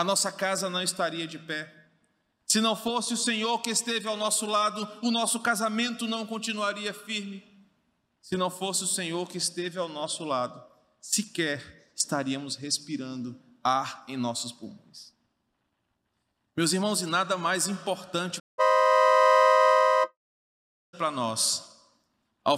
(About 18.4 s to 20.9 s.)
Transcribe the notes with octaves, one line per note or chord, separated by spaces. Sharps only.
C5 D#5 B5